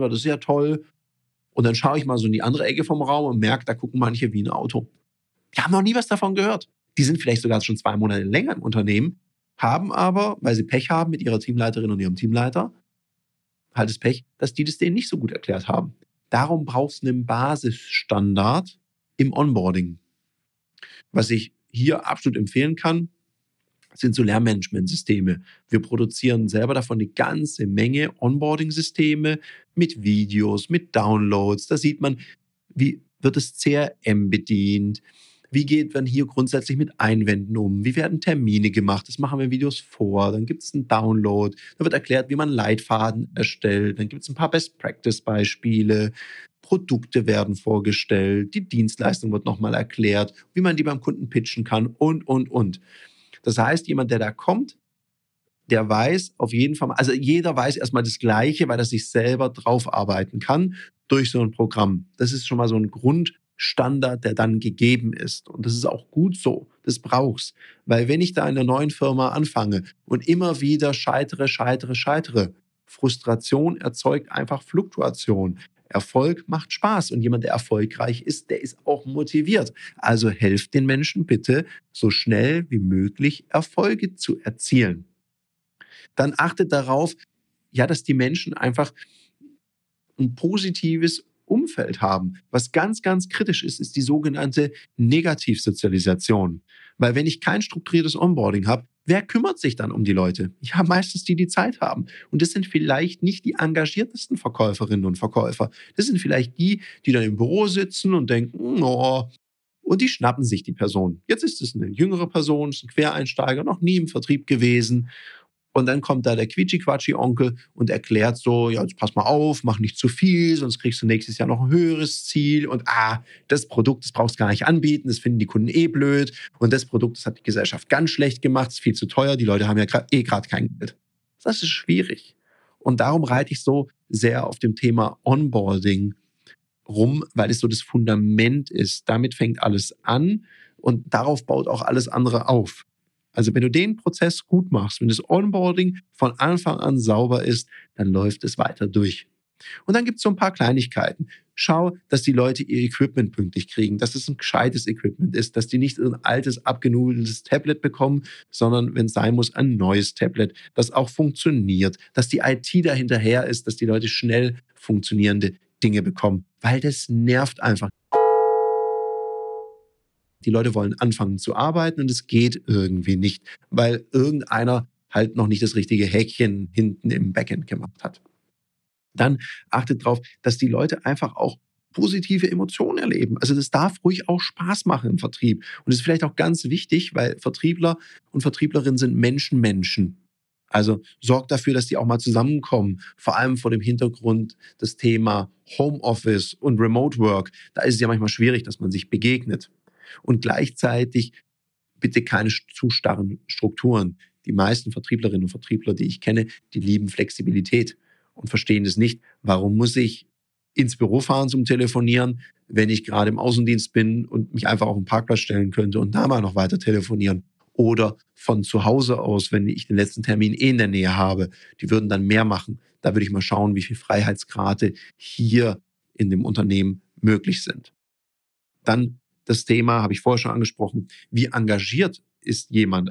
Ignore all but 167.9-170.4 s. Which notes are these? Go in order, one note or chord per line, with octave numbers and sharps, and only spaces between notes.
A4 B4 F5 G#5 B5